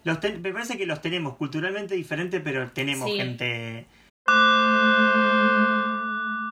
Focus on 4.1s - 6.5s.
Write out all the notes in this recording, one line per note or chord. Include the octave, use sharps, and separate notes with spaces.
A3 C5 D6 F#6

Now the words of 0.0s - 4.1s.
Los ten- me parece que los tenemos culturalmente diferente, pero tenemos Sí. gente